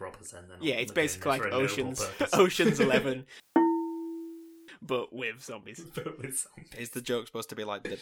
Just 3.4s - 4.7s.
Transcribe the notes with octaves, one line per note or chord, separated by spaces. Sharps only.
E4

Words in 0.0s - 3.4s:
robbers and then Yeah, it's basically like for a noble Ocean's? Ocean's Eleven,